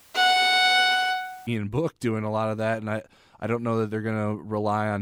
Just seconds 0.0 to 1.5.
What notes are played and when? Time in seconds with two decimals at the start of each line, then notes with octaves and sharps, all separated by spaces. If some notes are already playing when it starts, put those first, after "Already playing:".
0.16 F#5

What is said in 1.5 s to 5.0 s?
Ian Book doing a lot of that, and I I don't know that they're going to rely on